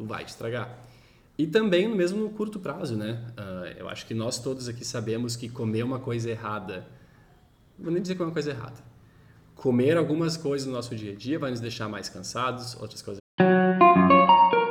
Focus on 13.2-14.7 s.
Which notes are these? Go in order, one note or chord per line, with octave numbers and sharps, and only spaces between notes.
F#3
F4
F#2
C#5
A#5
A#4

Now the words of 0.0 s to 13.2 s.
vai te estragar. E também mesmo no curto prazo, né? Uh, eu acho que nós todos aqui sabemos que comer uma coisa errada, vou nem dizer que é uma coisa errada. Comer algumas coisas no nosso dia a dia vai nos deixar mais cansados, outras coisas